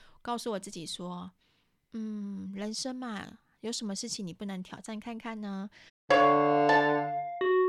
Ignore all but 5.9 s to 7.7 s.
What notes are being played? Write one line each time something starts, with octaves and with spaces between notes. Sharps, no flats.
D3 C#5 F5
A5
F#4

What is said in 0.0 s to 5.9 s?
告诉我自己说：“嗯，人生嘛。”有什么事情你不能挑战看看呢？